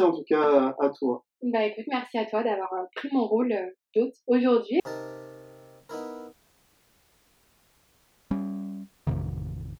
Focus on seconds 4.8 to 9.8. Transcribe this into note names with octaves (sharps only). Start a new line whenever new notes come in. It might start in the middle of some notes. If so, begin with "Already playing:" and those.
C3 D#4 A#4 A5
B3 D#4 E4 A#4
G3 C#4
A1 F2 C3 D#3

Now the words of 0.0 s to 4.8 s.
en tout cas à, toi. Bah écoute, merci à toi d'avoir pris mon rôle aujourd'hui.